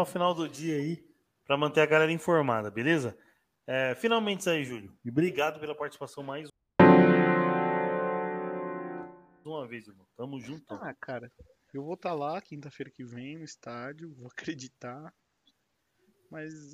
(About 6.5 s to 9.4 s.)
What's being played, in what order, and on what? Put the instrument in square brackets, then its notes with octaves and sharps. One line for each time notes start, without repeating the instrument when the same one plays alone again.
[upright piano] D3 F3 F#3 C4